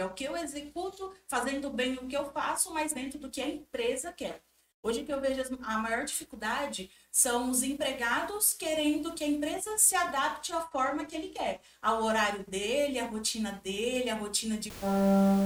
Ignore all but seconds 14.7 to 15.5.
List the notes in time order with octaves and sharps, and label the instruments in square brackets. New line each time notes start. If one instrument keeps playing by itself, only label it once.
[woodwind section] G3